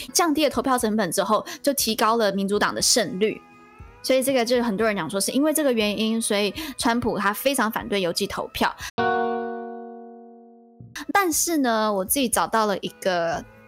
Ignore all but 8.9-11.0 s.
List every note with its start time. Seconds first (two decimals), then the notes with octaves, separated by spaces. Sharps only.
8.98 A#3 F#4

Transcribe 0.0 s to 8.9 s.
降低了投票成本之后，就提高了民主党的胜率。所以这个就是很多人讲说是因为这个原因，所以川普他非常反对邮寄投票。